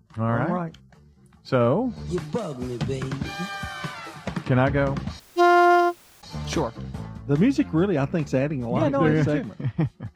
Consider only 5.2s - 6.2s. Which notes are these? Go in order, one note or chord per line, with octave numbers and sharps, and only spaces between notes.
F4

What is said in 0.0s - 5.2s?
All right. All right. So You bug me, baby. can I go?